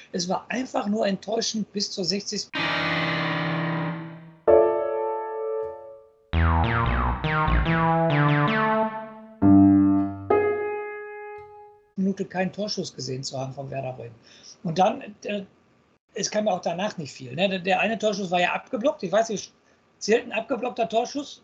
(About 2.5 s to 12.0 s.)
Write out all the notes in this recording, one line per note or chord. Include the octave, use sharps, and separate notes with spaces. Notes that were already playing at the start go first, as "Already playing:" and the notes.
E3 D4 D#4
F4 A4 C#5 D5 E5
E2
A#2
B1
D#3
A#1
E3
D3
D3
A3
G2
G#4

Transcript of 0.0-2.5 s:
Es war einfach nur enttäuschend, bis zur 60.